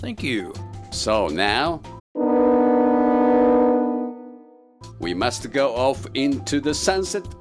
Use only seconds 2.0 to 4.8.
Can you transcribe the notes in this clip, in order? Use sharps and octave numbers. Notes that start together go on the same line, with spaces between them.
B3 D4 D#4 A#4 B4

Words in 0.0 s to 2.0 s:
Thank you. So now